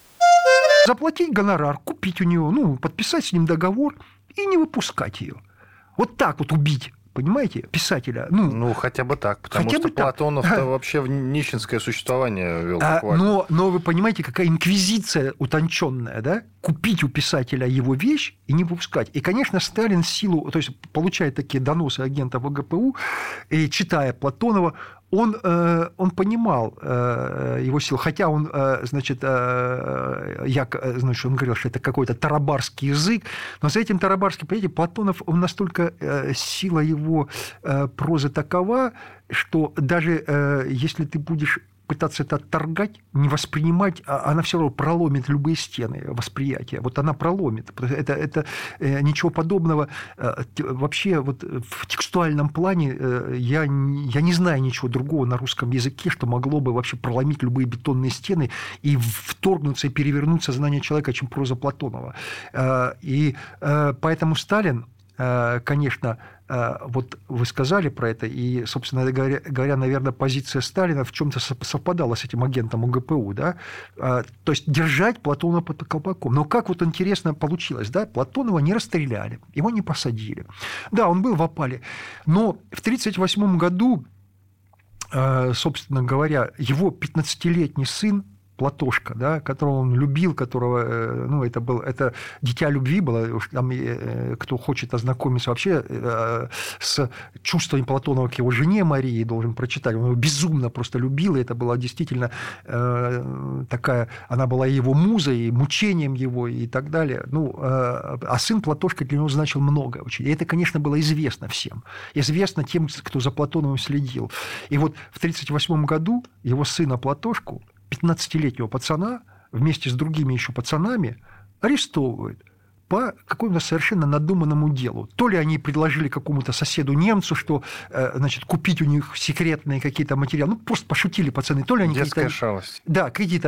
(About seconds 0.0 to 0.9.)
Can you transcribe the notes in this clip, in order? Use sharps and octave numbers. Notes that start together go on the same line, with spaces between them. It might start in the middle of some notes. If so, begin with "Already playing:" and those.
F5
C5
D#5
D5